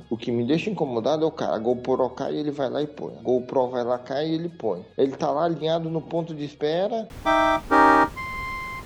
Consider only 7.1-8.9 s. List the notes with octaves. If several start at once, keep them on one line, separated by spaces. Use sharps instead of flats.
D#4 E5 G5 D6
C#4 D#4 G4 A#4
C6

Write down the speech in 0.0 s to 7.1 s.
O que me deixa incomodado é o cara. A GoPro cai, ele vai lá e põe. A GoPro vai lá, cai e ele põe. Ele tá lá alinhado no ponto de espera.